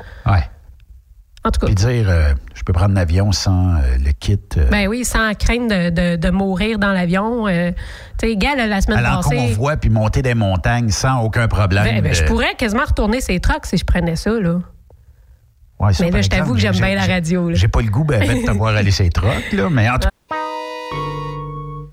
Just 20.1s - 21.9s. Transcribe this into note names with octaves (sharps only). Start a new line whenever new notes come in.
D#4 B4 A#5
G1 D3 A#4 C#6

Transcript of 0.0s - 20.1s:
Ouais. En tout cas. Puis dire, euh, je peux prendre l'avion sans euh, le kit. euh, Ben oui, sans crainte de, de- de mourir dans l'avion. Tu sais, gars, la semaine en passée. convoi puis monter des montagnes sans aucun problème. Ben, ben, je pourrais quasiment retourner ces trucks si je prenais ça, là. ouais, ça, mais là, je t'avoue que j'aime j'ai- bien la radio. J'ai pas le goût ben, ben, de t'avoir allé ces trocs, là, mais en tout